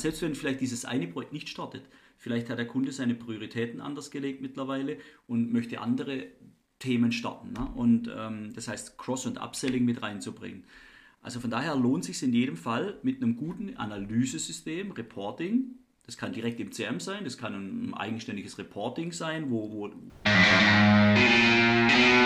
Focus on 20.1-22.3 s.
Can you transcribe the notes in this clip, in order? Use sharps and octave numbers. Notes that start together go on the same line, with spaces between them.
G#2
F#2
G#2
F#2
G#2
B2
A#2
C#3
B2